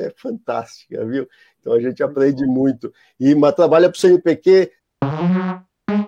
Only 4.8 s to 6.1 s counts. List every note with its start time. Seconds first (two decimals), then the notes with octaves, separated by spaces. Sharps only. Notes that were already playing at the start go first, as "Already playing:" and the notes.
5.02 C#3
5.11 D#3
5.21 F3
5.29 F#3
5.88 G#3